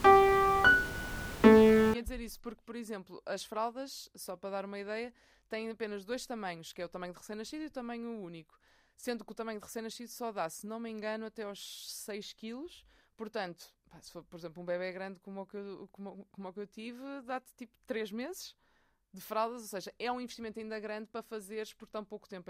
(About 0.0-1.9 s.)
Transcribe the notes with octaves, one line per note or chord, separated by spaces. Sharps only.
G4
F#6
A3